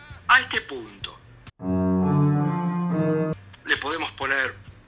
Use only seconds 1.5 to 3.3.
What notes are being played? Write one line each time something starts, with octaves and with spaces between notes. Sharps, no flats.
F#2
D3
F3
D#3